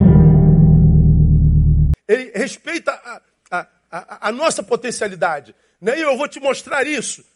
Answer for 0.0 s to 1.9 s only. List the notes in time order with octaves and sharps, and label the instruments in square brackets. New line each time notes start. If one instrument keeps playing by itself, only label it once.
[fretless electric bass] D1 D#3 F3 G3